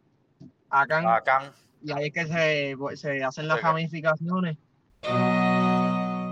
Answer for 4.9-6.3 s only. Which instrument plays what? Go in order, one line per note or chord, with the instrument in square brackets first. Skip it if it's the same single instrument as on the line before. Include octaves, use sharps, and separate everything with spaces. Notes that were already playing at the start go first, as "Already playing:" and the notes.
[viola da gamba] B2 F#3 D#5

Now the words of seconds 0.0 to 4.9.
a Kang. Y ahí es que se, se hacen las ramificaciones.